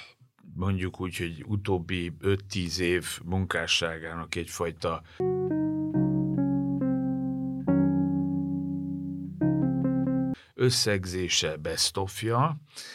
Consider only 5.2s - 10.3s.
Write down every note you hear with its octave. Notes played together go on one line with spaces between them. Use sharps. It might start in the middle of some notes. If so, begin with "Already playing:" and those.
Already playing: F2 C#3 F#3 F#4
D#4
C#2 C#3 F#3 D#4
C#4
C4
F2 D#3 F#3 C#4
C#2 C#3 F3 D#4
C4
C4
C4